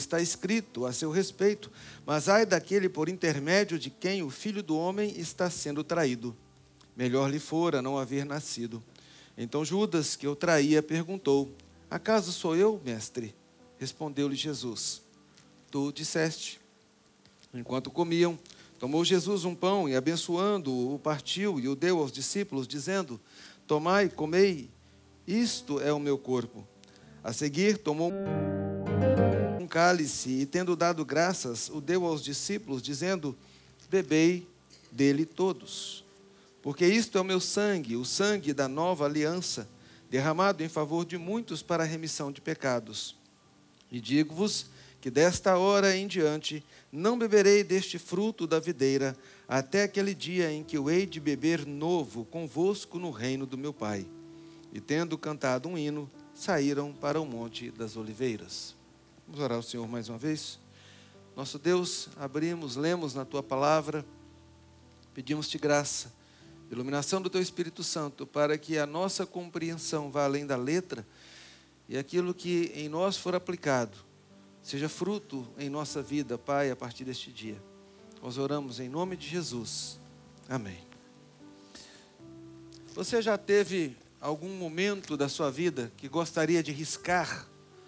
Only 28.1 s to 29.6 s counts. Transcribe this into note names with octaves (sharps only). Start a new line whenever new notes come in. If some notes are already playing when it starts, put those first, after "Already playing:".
Already playing: G3
G2 D#3
G2 D#3 G#3
G#3 C4
G3 A#3
G#3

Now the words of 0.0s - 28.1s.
está escrito a seu respeito, mas ai daquele por intermédio de quem o filho do homem está sendo traído. Melhor lhe fora não haver nascido. Então Judas, que o traía, perguntou: Acaso sou eu, mestre? Respondeu-lhe Jesus: Tu disseste. Enquanto comiam, tomou Jesus um pão e, abençoando-o, o partiu e o deu aos discípulos, dizendo: Tomai, comei, isto é o meu corpo. A seguir, tomou